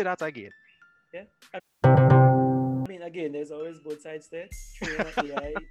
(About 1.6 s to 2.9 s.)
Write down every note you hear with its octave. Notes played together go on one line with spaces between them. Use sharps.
C3
C3
C3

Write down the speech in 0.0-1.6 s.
that again. I